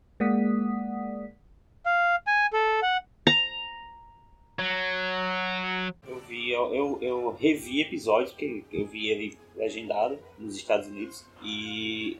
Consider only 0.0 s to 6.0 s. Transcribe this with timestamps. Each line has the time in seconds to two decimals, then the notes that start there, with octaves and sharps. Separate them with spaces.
0.20 G#3 A#3 D5 F#5 D#6 B6
1.86 F5
2.27 G#5
2.53 A4
2.82 F#5
3.27 A#5
4.59 F#3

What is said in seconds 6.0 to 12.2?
Eu vi, eu, eu, eu revi episódios, porque eu vi ele legendado nos Estados Unidos. E.